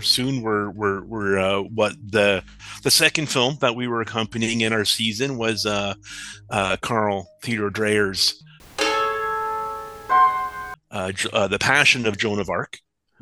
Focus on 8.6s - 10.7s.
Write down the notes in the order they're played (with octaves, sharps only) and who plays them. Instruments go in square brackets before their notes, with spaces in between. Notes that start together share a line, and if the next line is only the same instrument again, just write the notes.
[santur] G#4 [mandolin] A4 C#5
[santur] C5 F#5 C6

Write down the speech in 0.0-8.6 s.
soon. We're we're we're uh, what the the second film that we were accompanying in our season was uh, uh, Carl Theodor Dreyer's